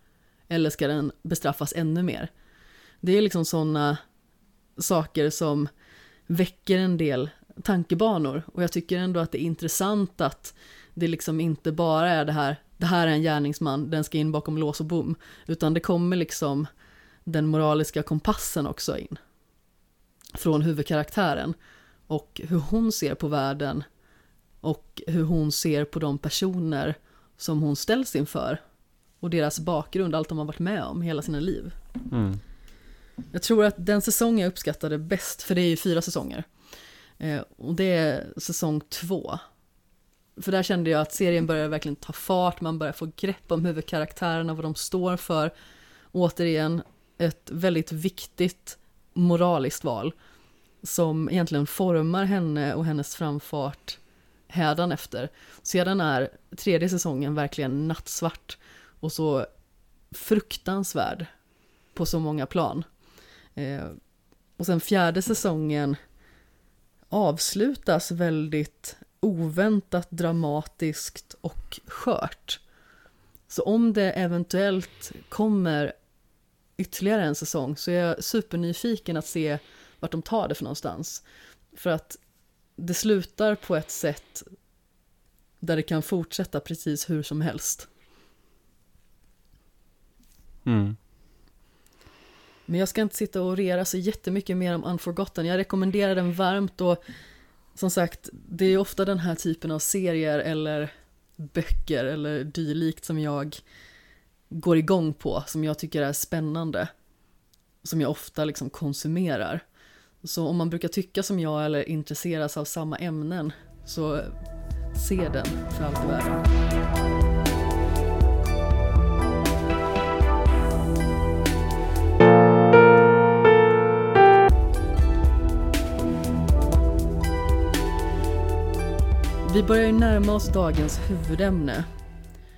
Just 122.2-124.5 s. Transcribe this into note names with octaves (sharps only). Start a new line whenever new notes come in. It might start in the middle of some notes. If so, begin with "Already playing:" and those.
Already playing: A#2 F3 A4
A#4
A4
G4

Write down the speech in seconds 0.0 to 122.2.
Eller ska den bestraffas ännu mer? Det är liksom sådana saker som väcker en del tankebanor och jag tycker ändå att det är intressant att det liksom inte bara är det här, det här är en gärningsman, den ska in bakom lås och bom, utan det kommer liksom den moraliska kompassen också in. Från huvudkaraktären och hur hon ser på världen och hur hon ser på de personer som hon ställs inför och deras bakgrund, allt de har varit med om hela sina liv. Mm. Jag tror att den säsong jag uppskattade bäst, för det är ju fyra säsonger, eh, och det är säsong två. För där kände jag att serien började verkligen ta fart, man börjar få grepp om huvudkaraktärerna, vad de står för. Återigen, ett väldigt viktigt moraliskt val som egentligen formar henne och hennes framfart hädanefter. Sedan är tredje säsongen verkligen nattsvart och så fruktansvärd på så många plan. Eh, och sen fjärde säsongen avslutas väldigt oväntat dramatiskt och skört. Så om det eventuellt kommer ytterligare en säsong så är jag supernyfiken att se vart de tar det för någonstans. För att det slutar på ett sätt där det kan fortsätta precis hur som helst. Mm. Men jag ska inte sitta och rera så jättemycket mer om Unforgotten. Jag rekommenderar den varmt och som sagt, det är ofta den här typen av serier eller böcker eller dylikt som jag går igång på, som jag tycker är spännande. Som jag ofta liksom konsumerar. Så om man brukar tycka som jag eller intresseras av samma ämnen så se den för allt i världen.